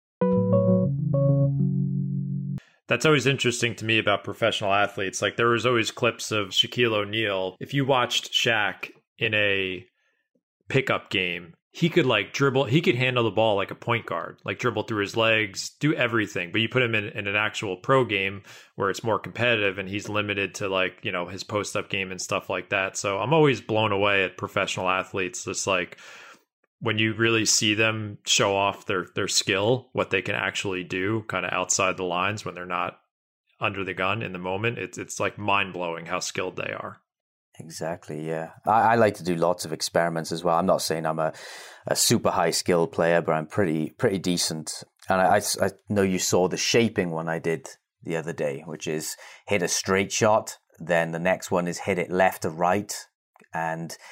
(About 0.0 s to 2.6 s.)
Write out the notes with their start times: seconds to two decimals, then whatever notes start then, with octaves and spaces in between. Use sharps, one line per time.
0.21 F#3 B4
0.37 A2
0.52 A2 C#5
0.68 F#3
0.83 C#3
0.99 E3
1.13 C#3 C#5
1.29 C#3
1.44 C#3
1.60 F#3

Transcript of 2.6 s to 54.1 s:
that's always interesting to me about professional athletes. Like there was always clips of Shaquille O'Neal. If you watched Shaq in a pickup game, he could like dribble, he could handle the ball like a point guard, like dribble through his legs, do everything. But you put him in, in an actual pro game where it's more competitive and he's limited to like, you know, his post up game and stuff like that. So I'm always blown away at professional athletes. Just like when you really see them show off their their skill, what they can actually do kind of outside the lines when they're not under the gun in the moment, it's it's like mind blowing how skilled they are. Exactly. Yeah, I, I, like to do lots of experiments as well. I'm not saying I'm a, a super high skilled player, but I'm pretty pretty decent. And I, I, I know you saw the shaping one I did the other day, which is hit a straight shot, then the next one is hit it left to right, and